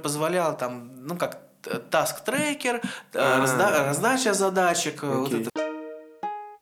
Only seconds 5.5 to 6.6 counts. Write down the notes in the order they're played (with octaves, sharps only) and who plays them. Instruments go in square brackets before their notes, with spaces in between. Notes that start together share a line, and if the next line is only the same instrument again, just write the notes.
[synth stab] D#4 A#4 D#5
[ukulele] G#4